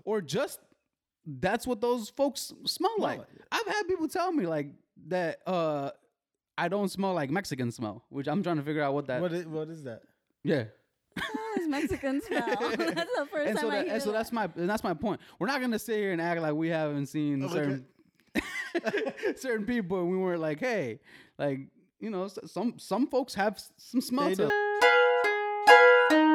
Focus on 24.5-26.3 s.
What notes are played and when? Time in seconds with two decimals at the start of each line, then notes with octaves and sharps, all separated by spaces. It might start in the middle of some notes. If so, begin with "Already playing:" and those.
Already playing: G#4
24.82 B4 F5 G#5
25.24 G#4
25.67 B4 F5 G#5
26.10 D#4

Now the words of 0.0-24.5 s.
or just that's what those folks smell like. like. I've had people tell me like that uh I don't smell like Mexican smell, which I'm trying to figure out what that What is, what is that? yeah. It's Mexican smell. that's the first And time so, I that, hear and so that. that's my and that's my point. We're not gonna sit here and act like we haven't seen Okay. certain certain people and we weren't like, hey, like you know, some some folks have some smell They to do?